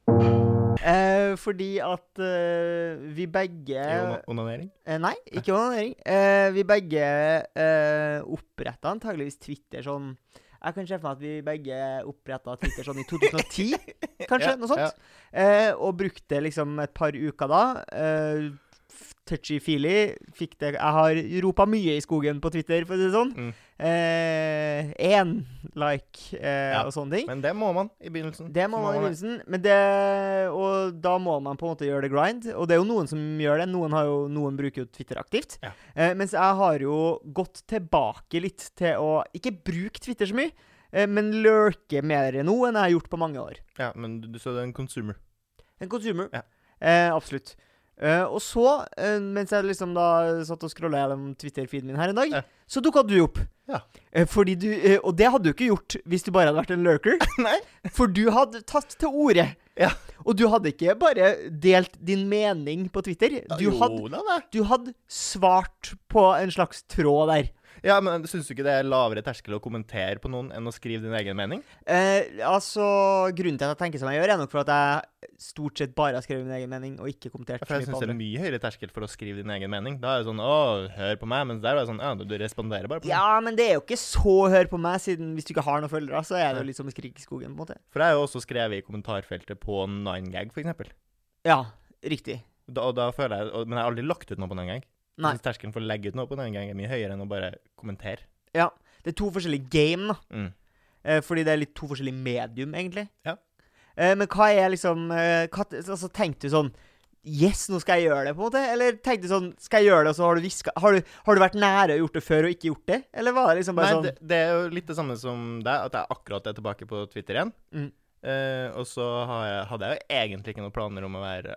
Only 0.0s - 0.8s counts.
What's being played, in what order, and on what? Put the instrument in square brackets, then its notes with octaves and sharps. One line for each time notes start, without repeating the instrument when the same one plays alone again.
[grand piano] G2 [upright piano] A#2 A#3